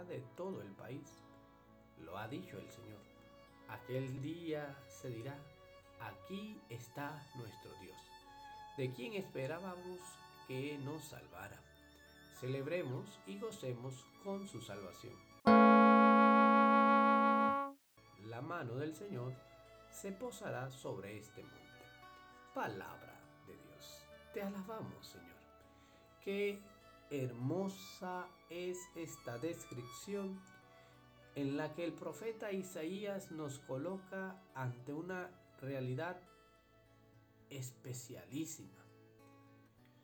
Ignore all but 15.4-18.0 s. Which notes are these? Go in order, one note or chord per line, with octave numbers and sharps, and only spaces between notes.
A3 C#4 B4 F5